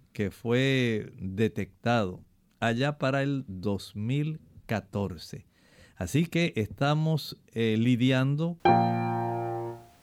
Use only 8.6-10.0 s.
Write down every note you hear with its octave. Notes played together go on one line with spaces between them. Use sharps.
A#2 F3 G5